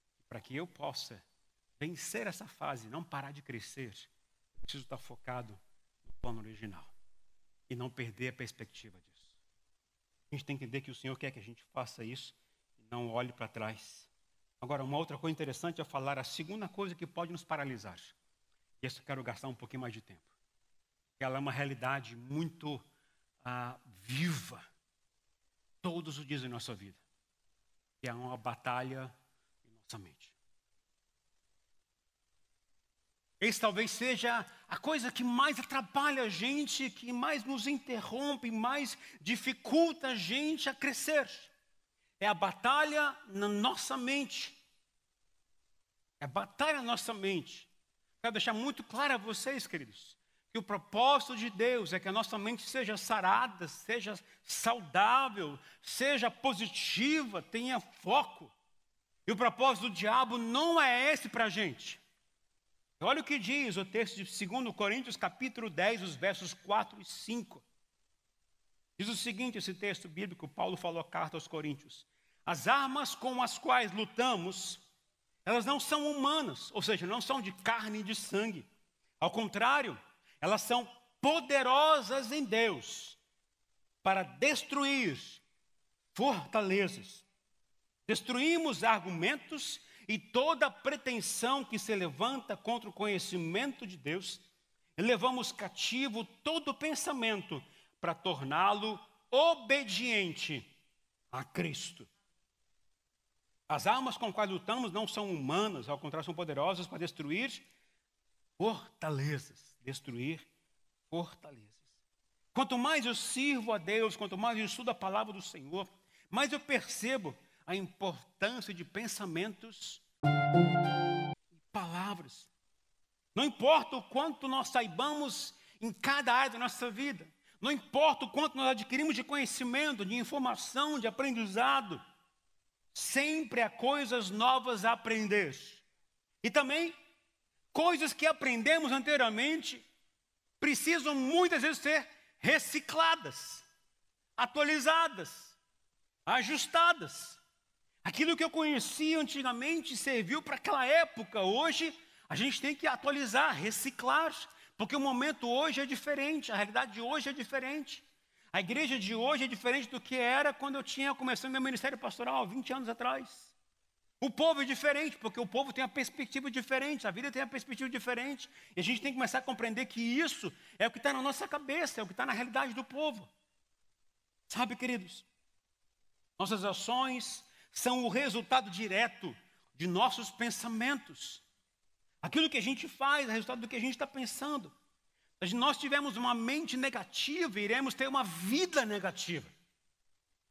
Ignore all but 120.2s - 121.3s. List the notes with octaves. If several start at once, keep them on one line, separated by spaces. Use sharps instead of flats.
D3 F5
F3 F5
G5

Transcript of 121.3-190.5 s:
e palavras. Não importa o quanto nós saibamos em cada área da nossa vida, não importa o quanto nós adquirimos de conhecimento, de informação, de aprendizado, sempre há coisas novas a aprender. E também coisas que aprendemos anteriormente precisam muitas vezes ser recicladas, atualizadas, ajustadas. Aquilo que eu conhecia antigamente serviu para aquela época, hoje a gente tem que atualizar, reciclar, porque o momento hoje é diferente, a realidade de hoje é diferente. A igreja de hoje é diferente do que era quando eu tinha começado meu ministério pastoral, 20 anos atrás. O povo é diferente, porque o povo tem uma perspectiva diferente, a vida tem uma perspectiva diferente. E a gente tem que começar a compreender que isso é o que está na nossa cabeça, é o que está na realidade do povo. Sabe, queridos? Nossas ações são o resultado direto de nossos pensamentos. Aquilo que a gente faz é resultado do que a gente está pensando. Se nós tivermos uma mente negativa, iremos ter uma vida negativa.